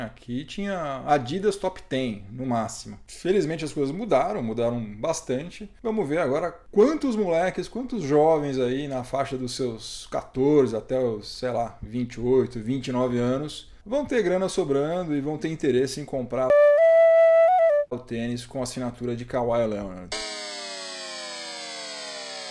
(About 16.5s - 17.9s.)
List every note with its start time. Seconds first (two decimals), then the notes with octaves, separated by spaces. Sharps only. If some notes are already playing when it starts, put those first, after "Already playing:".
Already playing: D5
16.78 E5
17.48 F#5
17.59 E5
17.70 D5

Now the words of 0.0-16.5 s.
Aqui tinha Adidas Top 10 no máximo. Felizmente as coisas mudaram, mudaram bastante. Vamos ver agora quantos moleques, quantos jovens aí na faixa dos seus 14 até os, sei lá, 28, 29 anos vão ter grana sobrando e vão ter interesse em comprar